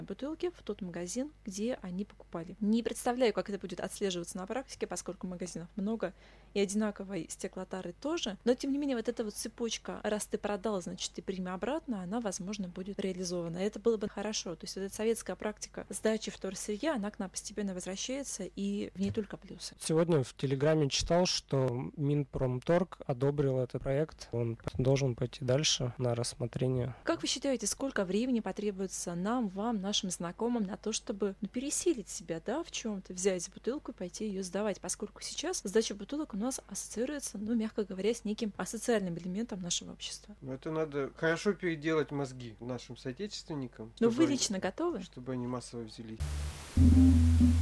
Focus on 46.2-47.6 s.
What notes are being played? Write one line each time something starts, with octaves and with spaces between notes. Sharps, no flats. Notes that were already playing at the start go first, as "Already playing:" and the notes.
Already playing: D2
E2 C3 C4
B3
C4
B3
B3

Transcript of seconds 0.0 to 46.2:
бутылки в тот магазин, где они покупали. Не представляю, как это будет отслеживаться на практике, поскольку магазинов много, и одинаковой стеклотары тоже. Но, тем не менее, вот эта вот цепочка, раз ты продал, значит, ты прими обратно, она, возможно, будет реализована. И это было бы хорошо. То есть вот эта советская практика сдачи вторсырья, она к нам постепенно возвращается, и в ней только плюсы. Сегодня в Телеграме читал, что Минпромторг одобрил этот проект. Он должен пойти дальше на рассмотрение. Как вы считаете, сколько времени потребуется нам, вам, нашим знакомым на то, чтобы ну, пересилить себя, да, в чем-то, взять бутылку и пойти ее сдавать, поскольку сейчас сдача бутылок у нас ассоциируется, ну, мягко говоря, с неким асоциальным элементом нашего общества. Ну, это надо хорошо переделать мозги нашим соотечественникам. Но вы лично готовы? Чтобы они массово взяли.